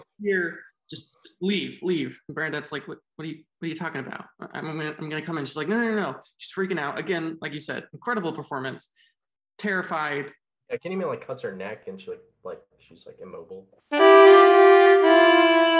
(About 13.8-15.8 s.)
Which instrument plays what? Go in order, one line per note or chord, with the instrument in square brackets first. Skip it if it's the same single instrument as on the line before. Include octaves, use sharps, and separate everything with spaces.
[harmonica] D4
[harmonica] E4 [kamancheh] G4
[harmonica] F4
[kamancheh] G4
[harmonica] E4 [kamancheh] F4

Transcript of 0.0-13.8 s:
Here, just, just leave, leave. And Bernadette's like, what, what are you what are you talking about? I'm gonna I'm gonna come in. She's like, no, no, no, no. She's freaking out. Again, like you said, incredible performance, terrified. Candyman like cuts her neck and she like like she's like immobile.